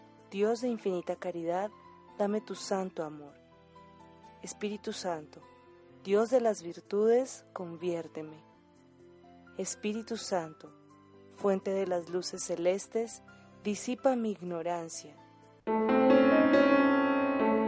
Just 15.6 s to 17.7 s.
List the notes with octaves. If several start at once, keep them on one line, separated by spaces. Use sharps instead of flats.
A3
C4
C#4
D#4
C#4
A3